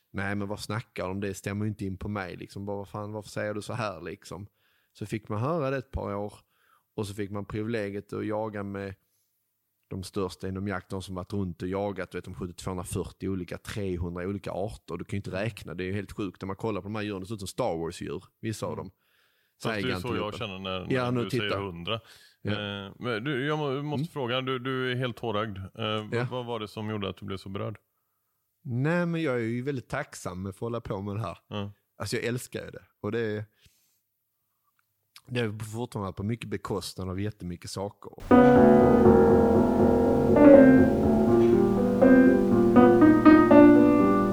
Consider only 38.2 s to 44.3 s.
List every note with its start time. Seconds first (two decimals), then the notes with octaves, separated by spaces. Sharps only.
38.31 C#3 B3
38.56 D2
38.80 E1
39.05 E1
39.30 E1
39.55 E1
39.79 E1
40.04 C#3
40.29 E1
40.36 D4
40.44 C#4
40.53 C#3 C4
40.78 E1
41.03 D2
41.27 A#2
41.52 G3
41.77 B3
42.02 B3 C4
42.26 G3
42.51 A#2
42.76 A#2 B3
43.01 A#2 D#4
43.25 A#2 D#4
43.50 A#2 D4
43.75 B3
44.00 G3